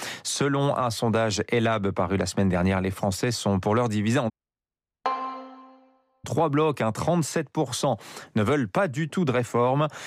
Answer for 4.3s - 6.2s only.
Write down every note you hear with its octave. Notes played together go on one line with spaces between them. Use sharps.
C4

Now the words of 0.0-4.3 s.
Selon un sondage ELAB paru la semaine dernière, les Français sont pour leur divisés en